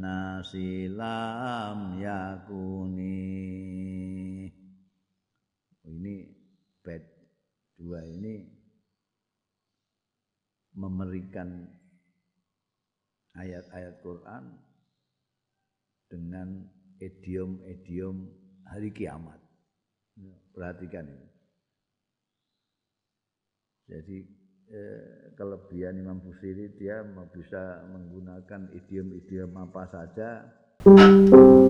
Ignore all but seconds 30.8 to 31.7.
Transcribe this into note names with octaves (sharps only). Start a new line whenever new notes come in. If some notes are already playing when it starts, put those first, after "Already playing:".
G3
C4 G4